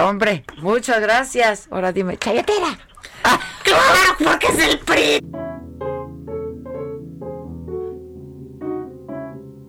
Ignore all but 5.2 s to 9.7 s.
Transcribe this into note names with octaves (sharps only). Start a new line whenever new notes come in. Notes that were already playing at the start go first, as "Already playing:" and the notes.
Already playing: E1 E2 C#3 E3
E1 C#4 E4
E2
C#3 G#4 C5
E3
E1 A4 C#5
E2
C5
C#3 A4 C#5
E3
E1 G#4 C5
E2
F#3 F#4 A4
C4
C#2
C3
F#3 D#4 F#4
C4
C#2 C#4 E4
C3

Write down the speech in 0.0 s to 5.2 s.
No, hombre, muchas gracias. Ahora dime, Chayotera. Ah, claro, porque es el PRI,